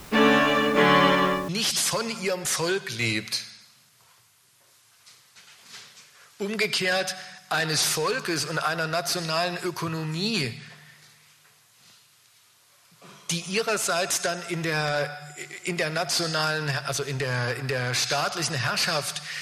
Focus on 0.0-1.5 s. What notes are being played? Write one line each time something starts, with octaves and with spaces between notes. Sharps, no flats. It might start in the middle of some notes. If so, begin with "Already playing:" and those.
D3 A3 C#4 D5
D3 F#3 C#4 D5